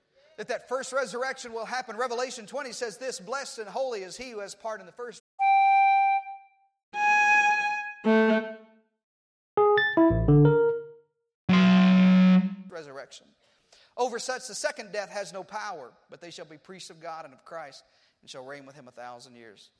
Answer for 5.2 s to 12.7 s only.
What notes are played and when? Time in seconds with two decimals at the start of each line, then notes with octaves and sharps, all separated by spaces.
5.40 G5
6.97 G#5
8.05 A3
9.57 G#4
9.78 A6
9.97 E4
10.10 A1
10.28 D3
10.45 A#4
11.49 F#3 C6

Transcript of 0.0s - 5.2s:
That that first resurrection will happen. Revelation 20 says this Blessed and holy is he who has part in the first